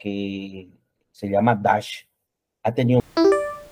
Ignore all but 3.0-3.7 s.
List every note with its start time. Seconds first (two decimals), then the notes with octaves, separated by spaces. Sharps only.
3.17 E4
3.24 G4
3.32 D5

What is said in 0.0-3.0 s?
que se llama Dash ha tenido